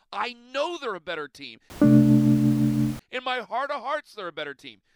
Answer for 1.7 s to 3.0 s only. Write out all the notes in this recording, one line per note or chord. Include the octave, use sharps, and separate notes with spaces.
C3 A3 D4